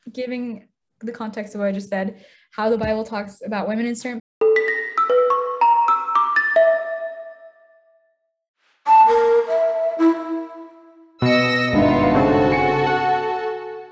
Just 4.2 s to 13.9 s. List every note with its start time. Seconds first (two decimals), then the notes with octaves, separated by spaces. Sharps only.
4.41 A4
4.56 B6
4.68 A#6
4.98 E6
5.10 B4
5.30 C#6
5.61 A#5
5.88 E6
6.15 D6
6.36 A6
6.56 E5
8.87 A5
9.07 A#4
9.48 E5
9.98 E4
11.22 B2 D#5 E6 A#6 C#7
11.72 G#1 G2 B3 D#4 F4 E5
12.15 C#3 C4 F#4 A4 A5
12.50 G#5 C#7
12.86 F#5